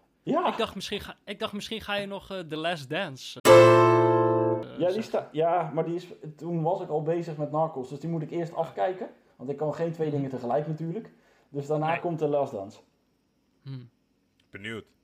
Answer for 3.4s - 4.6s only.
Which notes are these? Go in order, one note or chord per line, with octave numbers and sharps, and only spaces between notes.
A#2 E4 A4 C5